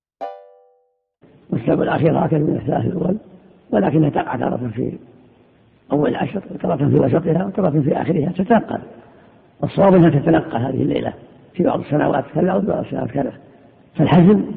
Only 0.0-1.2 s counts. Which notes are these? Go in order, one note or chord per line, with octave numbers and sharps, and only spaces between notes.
B4 D5 F5 G5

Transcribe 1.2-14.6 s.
والسبع الأخيرة آكد من الثلاث الأول ولكنها تقع تارة في أول العشر وتارة في وسطها وتارة في آخرها تتنقل. الصواب أنها تتنقل هذه الليلة. في بعض السنوات كذا وفي بعض السنوات كذا. فالحزم